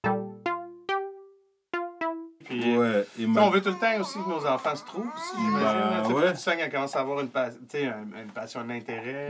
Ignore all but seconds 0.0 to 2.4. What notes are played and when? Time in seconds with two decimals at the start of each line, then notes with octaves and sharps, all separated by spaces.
0.04 A#2 G3 A4
0.46 F4
0.89 G4
1.74 F4
2.01 E4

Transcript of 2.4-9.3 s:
Puis, Ouais, et ma- on veut tout le temps aussi que nos enfants se trouvent aussi, j'imagine. Bah, ouais. Tu sens qu'elle commence à avoir une, pa- passion, un intérêt.